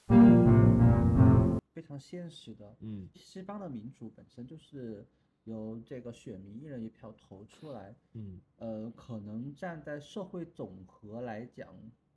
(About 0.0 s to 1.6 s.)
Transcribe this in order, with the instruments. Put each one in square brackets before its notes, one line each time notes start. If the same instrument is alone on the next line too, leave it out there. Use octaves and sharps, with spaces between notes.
[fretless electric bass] A#2 [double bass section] G3 A#3
[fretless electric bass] F3
[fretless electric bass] A#1 [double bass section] A2 C3
[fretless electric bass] A#1
[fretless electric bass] F1 [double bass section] G2 A#2
[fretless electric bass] F1
[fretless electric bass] F1 [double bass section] A2 C3
[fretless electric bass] F2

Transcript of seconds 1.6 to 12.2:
非常现实的。嗯西方的民主本身就是由这个选民一人一票投出来，嗯呃，可能站在社会总和来讲，